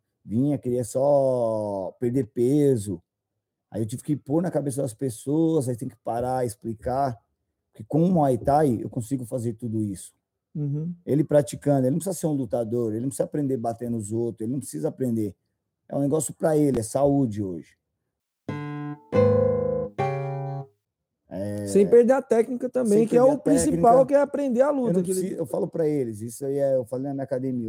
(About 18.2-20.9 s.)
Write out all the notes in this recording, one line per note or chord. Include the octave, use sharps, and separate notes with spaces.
D3
D#2 G#2 B4 C5
C#3 G4 G5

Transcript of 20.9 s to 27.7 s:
É... Sem perder a técnica também, que é o principal, que é aprender a luta. Eu, preciso, eu falo para eles, isso aí é, eu falei na minha academia.